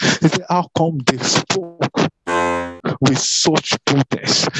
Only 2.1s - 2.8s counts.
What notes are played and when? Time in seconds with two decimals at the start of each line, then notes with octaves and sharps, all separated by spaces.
2.27 F2